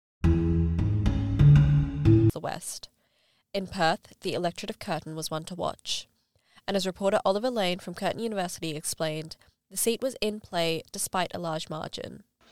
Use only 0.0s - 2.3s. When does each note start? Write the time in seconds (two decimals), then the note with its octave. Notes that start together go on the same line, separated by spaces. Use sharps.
0.24 E2
0.79 G#2
1.06 C#4
1.39 D3
1.55 C#4
2.05 A2